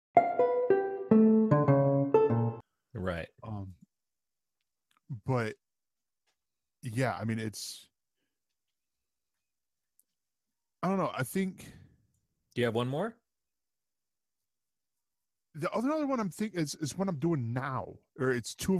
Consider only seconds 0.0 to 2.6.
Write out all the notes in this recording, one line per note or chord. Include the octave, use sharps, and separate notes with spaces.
F5
B4
G4
A3
D3
C#3
A4
A#2